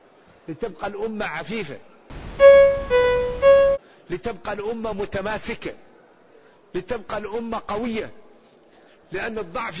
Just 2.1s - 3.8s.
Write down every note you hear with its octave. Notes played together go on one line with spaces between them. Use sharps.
C#5
B4
C#5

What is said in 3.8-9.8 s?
لتبقى الأمة متماسكة. لتبقى الأمة قوية. لأن الضعف